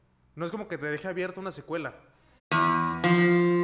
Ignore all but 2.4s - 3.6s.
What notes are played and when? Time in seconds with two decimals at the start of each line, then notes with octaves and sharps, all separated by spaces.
2.51 E2
3.04 F3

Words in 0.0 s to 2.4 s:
no es como que te deje abierta una secuela.